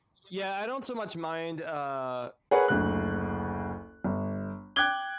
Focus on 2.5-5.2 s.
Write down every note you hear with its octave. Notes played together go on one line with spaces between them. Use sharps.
G#4 A#4 B4 C#5 F#5
F#1 D2 F#6
G1
G5 D6 F#6 G#6 G7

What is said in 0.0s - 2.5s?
Yeah, I don't so much mind uh,